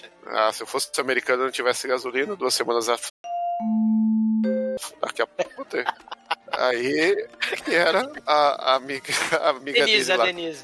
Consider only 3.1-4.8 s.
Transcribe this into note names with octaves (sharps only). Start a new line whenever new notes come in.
F5
A3
G4 C5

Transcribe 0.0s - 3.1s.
Ah, se eu fosse americano e não tivesse gasolina, duas semanas